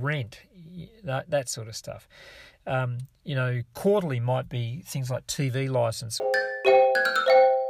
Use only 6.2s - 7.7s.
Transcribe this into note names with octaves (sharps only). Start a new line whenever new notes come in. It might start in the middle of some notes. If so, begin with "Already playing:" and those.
Already playing: G#4 C5 E5 G5
G6 A6
G4 C5 E5 G5
F#6 G#6
F6 G6
E6 F#6
C5 E5 G5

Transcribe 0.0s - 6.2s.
rent, that that sort of stuff. Um, you know, quarterly might be things like TV license,